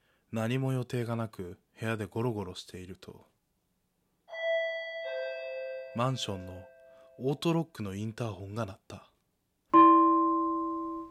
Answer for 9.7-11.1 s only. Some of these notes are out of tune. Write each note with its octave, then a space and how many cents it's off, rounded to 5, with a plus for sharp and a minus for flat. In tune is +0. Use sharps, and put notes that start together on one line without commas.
E4 -5 D5 +0 C6 +0